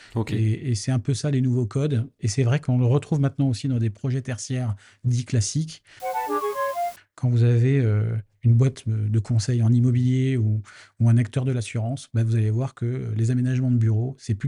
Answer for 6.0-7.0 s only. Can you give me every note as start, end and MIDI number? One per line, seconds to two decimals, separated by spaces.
6.02 6.13 72
6.02 6.13 78
6.13 6.25 71
6.13 6.25 78
6.13 6.25 81
6.28 6.36 62
6.28 6.36 68
6.41 6.54 68
6.41 6.54 85
6.54 6.72 73
6.54 6.72 84
6.74 6.87 77